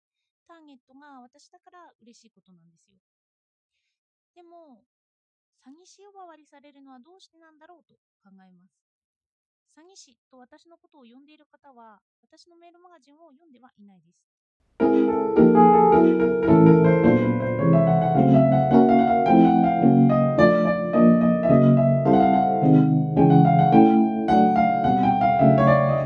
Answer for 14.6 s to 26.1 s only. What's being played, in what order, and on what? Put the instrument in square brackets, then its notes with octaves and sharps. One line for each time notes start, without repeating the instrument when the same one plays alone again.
[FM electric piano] G#3 C4 E4 G#4 [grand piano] A#4
[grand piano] A4
[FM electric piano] F3 A#3 D#4 G4 [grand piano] A#4
[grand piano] G#4
A4
[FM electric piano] F#3 B3 E4 [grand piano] A#4
[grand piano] A#4
A#4
[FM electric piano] A2 E3 A3 C#4 E4 [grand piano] A4
[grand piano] A#4
C5
[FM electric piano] A#2 F#3 B3 D4 F4 [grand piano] C5
[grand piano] B4
C5
[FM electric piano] C3 E3 G#3 [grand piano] C#5
[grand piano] E5
F#5
F#5
[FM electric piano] C#3 F#3 A3 C4 [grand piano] F5
[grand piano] E5
F#5
[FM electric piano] A#3 C#4 F#4 A#4 [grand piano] F#5
[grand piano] F5
F#5
F5
[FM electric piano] F3 A3 C4 E4 [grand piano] G5
[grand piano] F#5
F5
[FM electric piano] C#3 F#3 A#3 C#4
[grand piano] D#5
[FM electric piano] F3 A3 D4 F4 [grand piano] D5
[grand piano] D5
[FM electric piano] F3 A#3 D4 [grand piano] D#5
[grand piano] D#5
E5
[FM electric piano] C#3 F#3 A#3 [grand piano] D#5
[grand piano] E5
[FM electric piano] G3 C4 E4 A4 C5 [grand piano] F5
[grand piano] F#5
F5
F#5
[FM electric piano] C3 D#3 G#3 C4 D#4
[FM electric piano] C#3 E3 G#3 C#4 [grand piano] G5
[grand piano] F#5
F5
F#5
[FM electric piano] A3 C#4 E4 [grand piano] G5
[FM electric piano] F#3 A3 D4 [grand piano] F#5
[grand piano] F5
[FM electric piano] B2 G3 C4 [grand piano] F#5
[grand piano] G5
F5
[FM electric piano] C#3 F#3 A3 D4 [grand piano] E5
[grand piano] C#5
D5
D#5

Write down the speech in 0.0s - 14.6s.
ターゲットが私だから嬉しいことなんですよ。でも、詐欺師呼ばわりされるのはどうしてなんだろうと考えます。詐欺師と私のことを呼んでいる方は私のメールマガジンを読んではいないです。